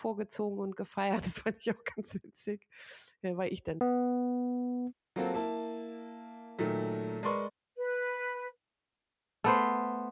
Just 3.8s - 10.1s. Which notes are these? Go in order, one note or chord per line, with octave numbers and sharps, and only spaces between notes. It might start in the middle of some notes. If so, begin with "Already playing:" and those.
B3
F#3 A#3 C4 F4 F#4 A4
A#3 E4 A5
A#2 D#3 F#3 A3
G#3 A#4 B4 D5 C6 C#6
B4
A3 B3 C5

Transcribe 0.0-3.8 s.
vorgezogen und gefeiert. Das fand ich auch ganz witzig. Ja, weil ich dann